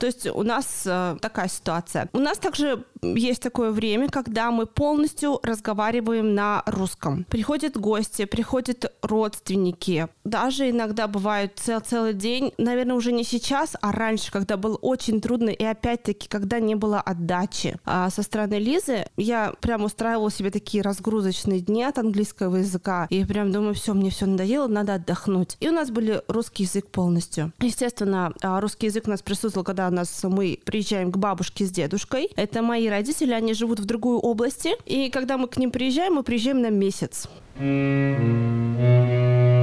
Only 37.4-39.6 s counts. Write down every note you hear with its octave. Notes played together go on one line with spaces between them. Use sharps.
C#3
A#2
B2
B2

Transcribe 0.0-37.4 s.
То есть у нас uh, такая ситуация. У нас также есть такое время, когда мы полностью разговариваем на русском. Приходят гости, приходят родственники. Даже иногда бывает цел целый день, наверное, уже не сейчас, а раньше, когда было очень трудно, и опять-таки, когда не было отдачи. А со стороны Лизы я прям устраивала себе такие разгрузочные дни от английского языка, и прям думаю, все, мне все надоело, надо отдохнуть. И у нас были русский язык полностью. Естественно, а, русский язык у нас присутствовал, когда у нас мы приезжаем к бабушке с дедушкой. Это мои родители, они живут в другой области, и когда мы к ним приезжаем, мы приезжаем на месяц.